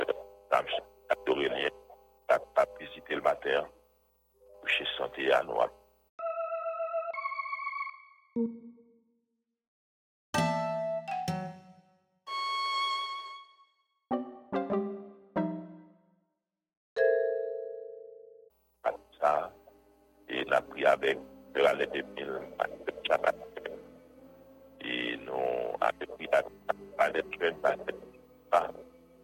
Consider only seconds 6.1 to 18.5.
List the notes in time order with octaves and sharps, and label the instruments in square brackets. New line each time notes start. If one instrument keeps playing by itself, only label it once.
[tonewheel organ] E5
C#6
A#3
[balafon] E3 A#3 B3 [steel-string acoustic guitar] E5 A5
[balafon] F#5 G5
[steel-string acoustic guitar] F#3
[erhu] C#6
[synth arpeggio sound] B3 C4 F#4 D5
G3 C#4 G4 C5 F5
G3 G#3 G4
F3 G3 D#4 E5
[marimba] A4 A#4 C5 E5 G#6